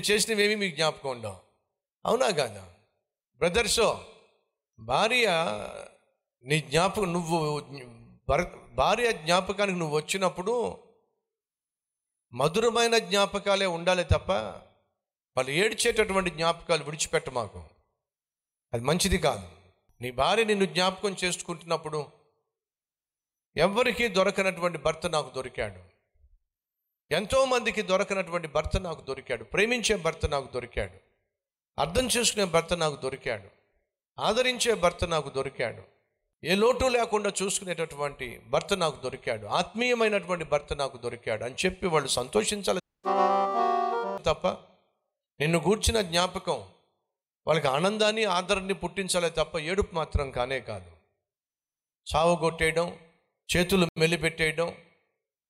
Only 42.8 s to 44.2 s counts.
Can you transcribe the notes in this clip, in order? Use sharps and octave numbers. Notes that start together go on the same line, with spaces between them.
G3 C4 F#4 G4
F#4
G4
A#3 F#4
A#4
G3